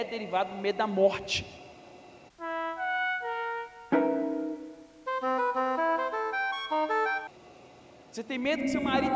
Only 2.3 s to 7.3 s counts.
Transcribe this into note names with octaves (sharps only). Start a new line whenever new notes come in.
E4
F#5
A#4
C#4 D#4 A#4 B4 E5 A#5
C5
C4
B4
C4
E4
C5
A4
G5
C#6
D#4
A4
G5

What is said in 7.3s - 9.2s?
Você tem medo que seu marido